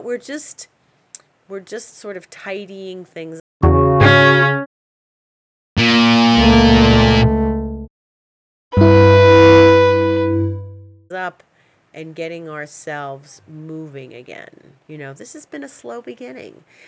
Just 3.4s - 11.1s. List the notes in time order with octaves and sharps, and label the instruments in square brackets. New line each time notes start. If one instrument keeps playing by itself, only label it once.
[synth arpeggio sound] E2 [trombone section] C#3 [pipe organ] F#4
[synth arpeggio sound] G#2 [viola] C#4
[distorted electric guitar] A#2
[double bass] C#2 A3
[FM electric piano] G2 E4 [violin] B4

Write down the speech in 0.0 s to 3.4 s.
we're just we're just sort of tidying things